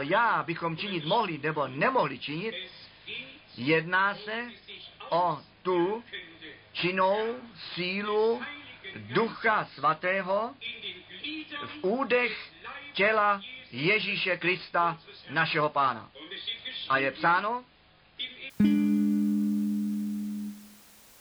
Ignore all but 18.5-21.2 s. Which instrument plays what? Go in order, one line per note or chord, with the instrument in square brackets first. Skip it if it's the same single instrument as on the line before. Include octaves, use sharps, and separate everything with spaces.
[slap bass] G#3 D4